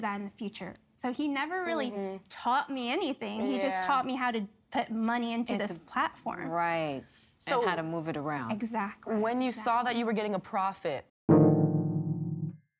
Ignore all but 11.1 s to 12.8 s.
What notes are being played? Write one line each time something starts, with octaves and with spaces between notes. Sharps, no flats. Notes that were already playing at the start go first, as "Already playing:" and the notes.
A2 D3 D#3 F3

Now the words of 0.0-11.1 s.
that in the future. So he never really taught me anything. He just Mm-hmm. Taught me how to put money into, this platform. Right. So- and how to move it around. Exactly. When you saw that you were getting a profit,